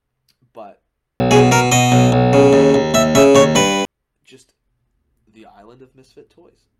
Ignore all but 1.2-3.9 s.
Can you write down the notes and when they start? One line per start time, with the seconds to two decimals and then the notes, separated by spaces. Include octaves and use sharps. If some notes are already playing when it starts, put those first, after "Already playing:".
Already playing: B1
1.31 B2 G#4
1.51 B2 A#4
1.72 B2 D#5
1.92 B1
2.12 B1
2.33 C#3
2.53 D#2
2.74 D#2
2.94 D#2 E5
3.15 C#3 E5
3.35 D#2 C#5
3.55 G2 B4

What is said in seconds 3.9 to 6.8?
just the island of misfit toys.